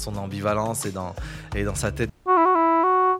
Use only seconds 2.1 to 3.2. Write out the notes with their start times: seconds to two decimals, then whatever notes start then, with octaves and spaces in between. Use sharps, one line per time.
2.27 F#4
2.37 E4
2.45 F#4
2.55 E4
2.83 F#4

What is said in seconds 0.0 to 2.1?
son ambivalence et dans, sa tête